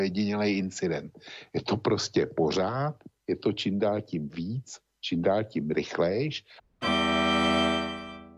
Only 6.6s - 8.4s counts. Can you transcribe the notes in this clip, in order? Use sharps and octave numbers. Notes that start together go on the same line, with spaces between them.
E2 G3 E5 D6 G6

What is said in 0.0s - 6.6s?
jedinělý incident. Je to prostě pořád je to čím dál tím víc, čím dál tím rychlejš